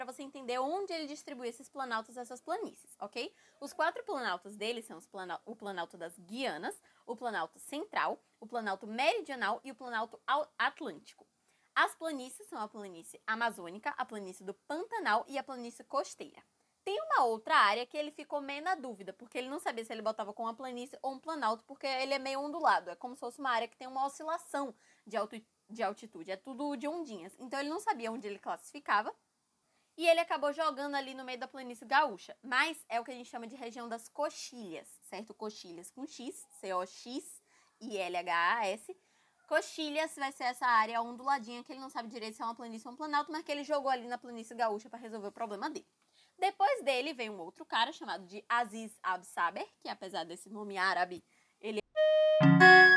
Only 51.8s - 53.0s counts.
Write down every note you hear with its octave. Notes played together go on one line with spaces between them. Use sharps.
D#5
D3 F3 C#4
F#4 C6 G#6 B6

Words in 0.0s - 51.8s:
você entender onde ele distribui esses planaltos, essas planícies, ok? Os quatro planaltos dele são planal o planalto das Guianas, o planalto central, o planalto meridional e o planalto atlântico. As planícies são a planície amazônica, a planície do Pantanal e a planície costeira. Tem uma outra área que ele ficou meio na dúvida, porque ele não sabia se ele botava com uma planície ou um planalto, porque ele é meio ondulado. É como se fosse uma área que tem uma oscilação de, alto, de altitude. É tudo de ondinhas. Então ele não sabia onde ele classificava. E ele acabou jogando ali no meio da planície gaúcha. Mas é o que a gente chama de região das coxilhas, certo? Coxilhas com X, C-O-X e L-H-A-S. Coxilhas vai ser essa área onduladinha que ele não sabe direito se é uma planície ou um planalto, mas que ele jogou ali na planície gaúcha para resolver o problema dele. Depois dele vem um outro cara chamado de Aziz Absaber, que apesar desse nome árabe, ele